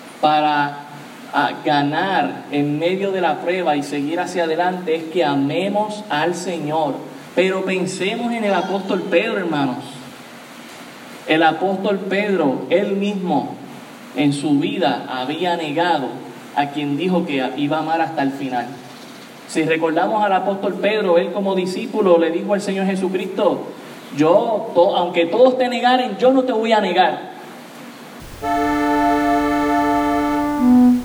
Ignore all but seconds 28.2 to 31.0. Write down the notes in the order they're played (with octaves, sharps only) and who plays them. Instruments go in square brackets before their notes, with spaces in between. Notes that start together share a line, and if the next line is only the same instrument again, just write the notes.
[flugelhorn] D4 [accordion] A4 [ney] F5
[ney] B3